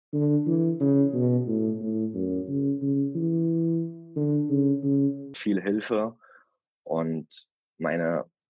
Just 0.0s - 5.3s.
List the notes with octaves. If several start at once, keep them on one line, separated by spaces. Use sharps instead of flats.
D3
E3
C#3
B2
A2
A2
F#2
C#3
C#3
E3
D3
C#3
C#3